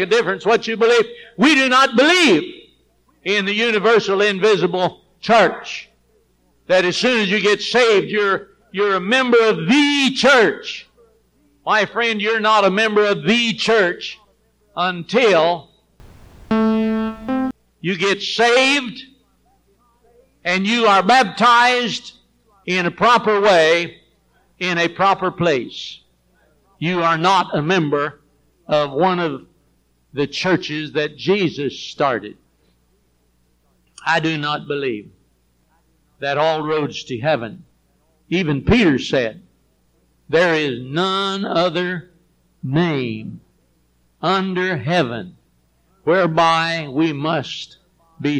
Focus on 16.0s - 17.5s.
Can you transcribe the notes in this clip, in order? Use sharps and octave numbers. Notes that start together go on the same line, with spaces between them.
A3
C4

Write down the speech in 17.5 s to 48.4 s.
you get saved and you are baptized in a proper way in a proper place you are not a member of one of the churches that Jesus started. I do not believe that all roads to heaven, even Peter said, there is none other name under heaven whereby we must be